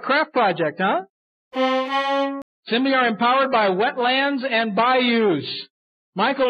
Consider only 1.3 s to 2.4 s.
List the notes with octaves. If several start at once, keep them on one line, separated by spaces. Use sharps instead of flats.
C4
C#4